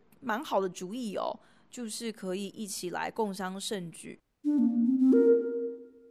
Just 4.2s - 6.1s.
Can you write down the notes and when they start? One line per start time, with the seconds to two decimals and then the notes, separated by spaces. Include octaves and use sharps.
4.45 D4
4.59 A#3
4.86 C4
4.99 C4
5.13 A#4